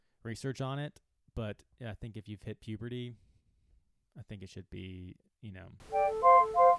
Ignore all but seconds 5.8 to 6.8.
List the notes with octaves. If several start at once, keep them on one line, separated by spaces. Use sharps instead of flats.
A4 D5 G5
A4
C5 F5 C6
A4
C5 F5 C6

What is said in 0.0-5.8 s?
research on it. But I think if you've hit puberty, I think it should be, you know,